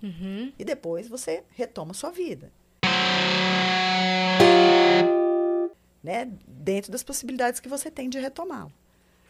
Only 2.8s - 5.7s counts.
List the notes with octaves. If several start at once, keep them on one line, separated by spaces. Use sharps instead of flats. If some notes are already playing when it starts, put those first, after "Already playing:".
F#3 C5
F4 G4 D#5